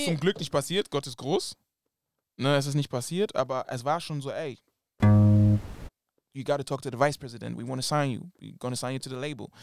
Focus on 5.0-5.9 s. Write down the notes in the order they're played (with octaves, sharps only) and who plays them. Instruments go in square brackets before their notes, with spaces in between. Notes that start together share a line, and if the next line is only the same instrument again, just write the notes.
[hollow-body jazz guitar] G#2